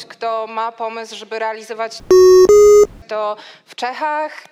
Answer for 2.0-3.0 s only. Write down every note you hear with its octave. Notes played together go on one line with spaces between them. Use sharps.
F#4
G#4